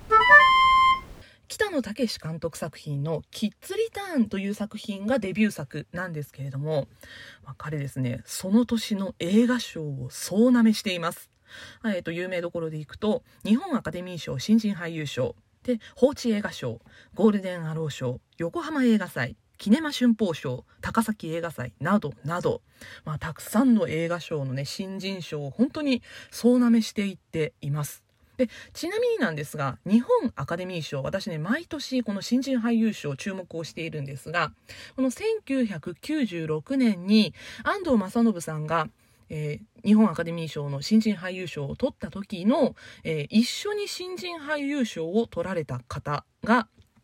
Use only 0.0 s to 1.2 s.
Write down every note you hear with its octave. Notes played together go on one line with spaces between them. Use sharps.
A4
B5
D5
C6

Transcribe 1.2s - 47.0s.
北野武監督作品のキッズリターンという作品がデビュー作なんですけれども、まあ、彼ですね、その年の映画賞を総なめしています。えっ、と、有名どころでいくと、日本アカデミー賞新人俳優賞、で、放置映画賞、ゴールデンアロー賞、横浜映画祭、キネマ春報賞、高崎映画祭などなど、まあ、たくさんの映画賞のね、新人賞を本当に総なめしていっています。で、ちなみになんですが、日本アカデミー賞、私ね、毎年この新人俳優賞注目をしているんですが、この1996年に安藤正信さんが、えー、日本アカデミー賞の新人俳優賞を取った時の、えー、一緒に新人俳優賞を取られた方が、